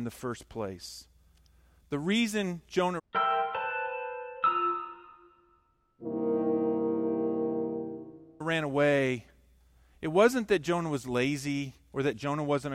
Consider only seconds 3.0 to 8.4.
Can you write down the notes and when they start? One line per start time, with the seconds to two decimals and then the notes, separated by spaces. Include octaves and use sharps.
3.15 A#4 E5 G5 C6 E6
3.55 B4 C5 A5
4.44 F4 A#5 D#6 E6
6.02 G2 C3 D#3 A#3 D#4 E4